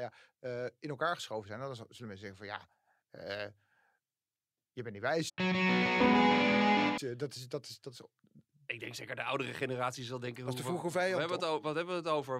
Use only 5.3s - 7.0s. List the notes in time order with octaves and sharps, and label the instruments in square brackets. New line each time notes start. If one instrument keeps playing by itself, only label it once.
[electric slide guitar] F#3
F#3
B3
F#3
[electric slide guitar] G#3 [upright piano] B3
[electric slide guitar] G#4
D4
G#3
G#4
D4